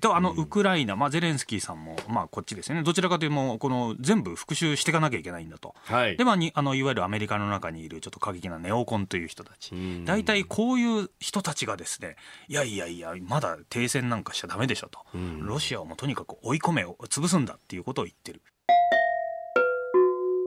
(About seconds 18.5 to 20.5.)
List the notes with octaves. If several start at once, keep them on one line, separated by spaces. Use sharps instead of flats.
F5
E5
B4
F#4